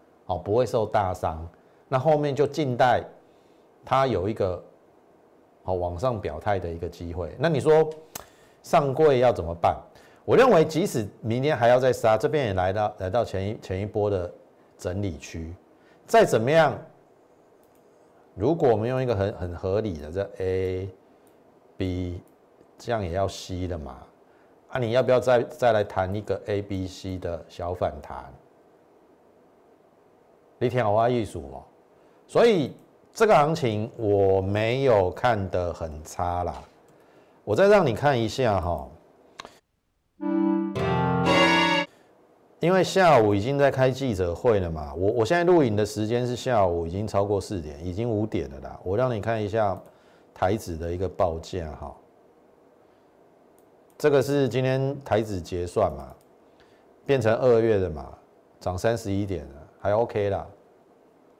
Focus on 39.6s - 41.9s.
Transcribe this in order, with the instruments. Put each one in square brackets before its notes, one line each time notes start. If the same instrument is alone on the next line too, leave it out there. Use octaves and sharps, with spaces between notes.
[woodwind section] G3 D4 E4
[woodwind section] F2 D#3 [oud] C3 F3
[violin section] D4 C#5 A#5 [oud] E4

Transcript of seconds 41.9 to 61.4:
因为下午已经在开记者会了嘛。我我现在录影的时间是下午，已经超过四点，已经五点了啦。我让你看一下台子的一个报价哈，这个是今天台子结算嘛，变成二月的嘛，涨三十一点了，还 OK 啦。